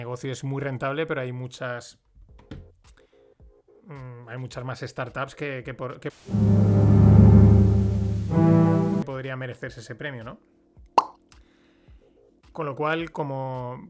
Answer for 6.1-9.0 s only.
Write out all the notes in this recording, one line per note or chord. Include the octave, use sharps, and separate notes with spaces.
G#1 D2 G#2 F3 G3
A2 E3 G3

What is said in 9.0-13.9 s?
podrían merecerse ese premio, ¿no? Con lo cual, como